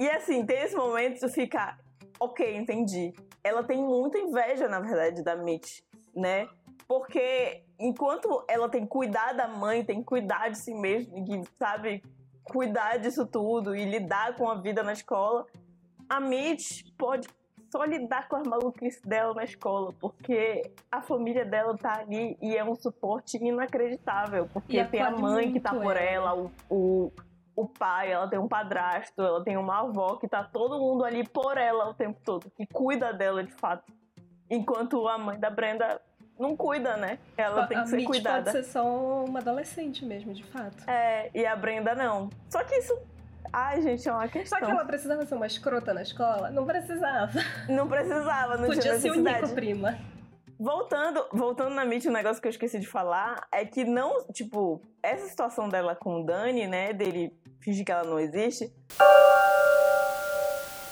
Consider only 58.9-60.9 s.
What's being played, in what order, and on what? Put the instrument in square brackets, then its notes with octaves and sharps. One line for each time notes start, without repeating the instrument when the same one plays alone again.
[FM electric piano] C#5 D5 G5 F6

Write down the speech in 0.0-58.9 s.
E assim, tem esse momento de ficar. Ok, entendi. Ela tem muita inveja, na verdade, da Mitch, né? Porque enquanto ela tem que cuidar da mãe, tem que cuidar de si mesma, sabe, cuidar disso tudo e lidar com a vida na escola, a Mitch pode só lidar com as maluquices dela na escola, porque a família dela tá ali e é um suporte inacreditável, porque tem a mãe que tá por ela, o, o, o pai, ela tem um padrasto, ela tem uma avó que tá todo mundo ali por ela o tempo todo, que cuida dela de fato. Enquanto a mãe da Brenda não cuida, né? Ela tem que a ser Mitch cuidada. pode ser só uma adolescente mesmo, de fato. É, e a Brenda não. Só que isso Ai, gente, é uma questão. Só que ela precisava ser uma escrota na escola? Não precisava. Não precisava, não Podia tinha necessidade. Podia ser o prima. Voltando, voltando na Mitch, um negócio que eu esqueci de falar é que não, tipo, essa situação dela com o Dani, né, dele fingir que ela não existe,